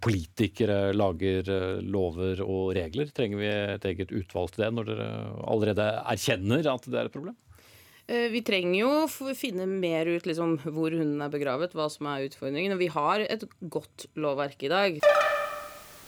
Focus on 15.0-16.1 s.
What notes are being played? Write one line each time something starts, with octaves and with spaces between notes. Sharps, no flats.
D5
G5
D#6
D5